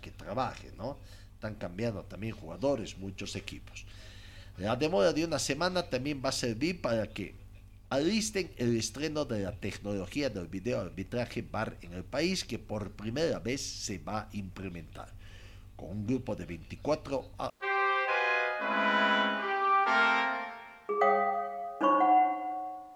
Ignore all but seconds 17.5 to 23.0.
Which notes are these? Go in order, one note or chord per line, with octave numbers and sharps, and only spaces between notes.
G4 C5
F#4 B4 C5 D#5 F5 G#5
G#3 A3 C4 C#4 E4 B4
G4
A3 A#3 C4 A4 A#4
G#4
C#5 F5 G5 D#6
D4 D#4 C5 C#5 B5 C#6
F#5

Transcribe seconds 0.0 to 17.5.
que trabaje, ¿no? Están cambiando también jugadores, muchos equipos. La demora de una semana también va a servir para que alisten el estreno de la tecnología del video arbitraje VAR en el país que por primera vez se va a implementar. con un grupo de 24